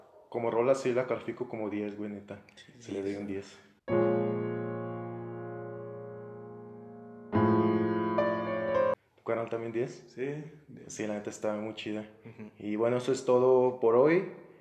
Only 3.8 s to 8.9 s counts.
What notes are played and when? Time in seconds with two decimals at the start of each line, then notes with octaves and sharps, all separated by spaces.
3.88 A#2 F3 G#3 C#5
7.32 A2 F3 G#3
8.18 D5
8.46 C#5
8.68 C#5
8.74 C5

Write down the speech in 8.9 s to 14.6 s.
¿Tu canal también 10? Sí. Sí, la neta está muy chida. Y bueno, eso es todo por hoy.